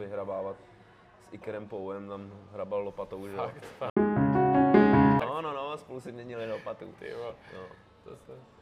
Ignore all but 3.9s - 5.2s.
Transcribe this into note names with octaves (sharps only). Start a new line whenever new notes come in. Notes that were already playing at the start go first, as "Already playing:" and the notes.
G#3
C#3
F#4
C#4
G#3
C#3